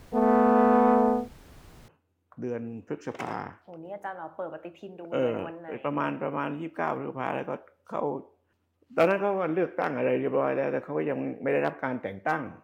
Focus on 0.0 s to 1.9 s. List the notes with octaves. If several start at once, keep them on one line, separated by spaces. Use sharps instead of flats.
A3 B3